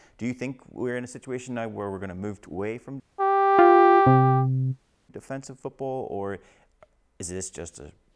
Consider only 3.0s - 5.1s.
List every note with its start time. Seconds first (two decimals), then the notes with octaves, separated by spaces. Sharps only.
3.21 G4
3.59 F4
4.07 C3